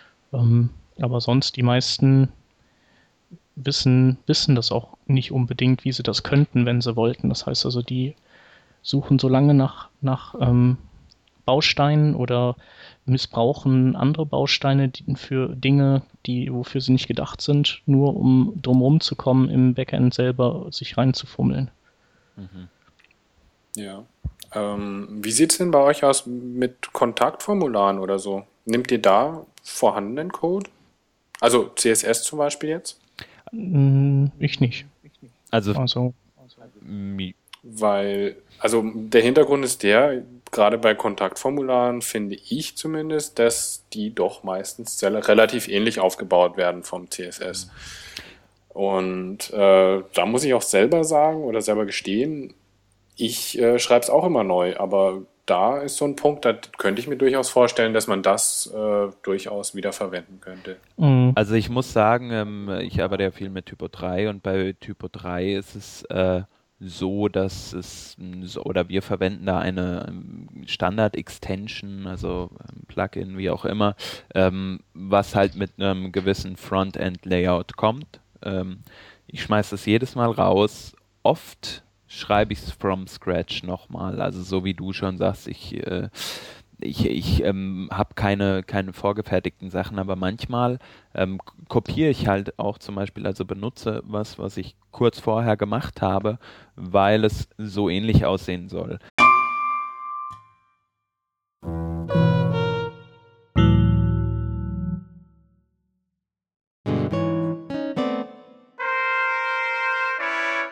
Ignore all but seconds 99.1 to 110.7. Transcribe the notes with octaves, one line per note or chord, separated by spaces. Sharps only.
C6 D6 D7
E2
G#1 B2 E3 B4 C#5
A#4
C#2 A2 E3 F#3
G2 B2 D3 G#3
G#2 E3 C#5
C#4 D#4
A3 B3 C4 D5
A#4 C5
C#4 E4 B4 C#5 D5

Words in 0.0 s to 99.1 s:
Ähm, aber sonst die meisten wissen, wissen das auch nicht unbedingt, wie sie das könnten, wenn sie wollten. Das heißt also, die suchen so lange nach, nach ähm, Bausteinen oder missbrauchen andere Bausteine für Dinge, die, wofür sie nicht gedacht sind, nur um drumherum zu kommen, im Backend selber sich reinzufummeln. Mhm. Ja. Ähm, wie sieht es denn bei euch aus mit Kontaktformularen oder so? Nehmt ihr da vorhandenen Code? Also CSS zum Beispiel jetzt? Mm, ich nicht. Also, also weil, also der Hintergrund ist der, gerade bei Kontaktformularen finde ich zumindest, dass die doch meistens relativ ähnlich aufgebaut werden vom CSS. Und äh, da muss ich auch selber sagen oder selber gestehen, ich äh, schreibe es auch immer neu, aber da ist so ein Punkt, da könnte ich mir durchaus vorstellen, dass man das äh, durchaus wieder verwenden könnte. Mhm. Also ich muss sagen, ähm, ich arbeite ja viel mit Typo 3 und bei Typo 3 ist es äh, so, dass es oder wir verwenden da eine ähm, Standard-Extension, also ein Plugin, wie auch immer, ähm, was halt mit einem gewissen Frontend-Layout kommt. Ähm, ich schmeiße das jedes Mal raus. Oft schreibe ich es from scratch nochmal. Also so wie du schon sagst, ich, äh, ich, ich ähm, habe keine, keine vorgefertigten Sachen, aber manchmal ähm, kopiere ich halt auch zum Beispiel, also benutze was, was ich kurz vorher gemacht habe, weil es so ähnlich aussehen soll.